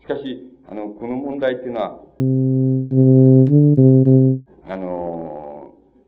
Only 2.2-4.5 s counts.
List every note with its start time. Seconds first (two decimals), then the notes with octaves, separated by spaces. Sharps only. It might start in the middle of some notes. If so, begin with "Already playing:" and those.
Already playing: C3
2.92 C3
3.49 D3
3.77 C3
4.06 C3